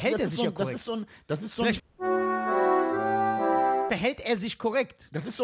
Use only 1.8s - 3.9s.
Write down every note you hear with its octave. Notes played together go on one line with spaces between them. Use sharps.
A2 F#4
G3 C4 E4
A2 G4
G3 C4 E4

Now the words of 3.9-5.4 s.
ein, verhält er sich korrekt. das ist so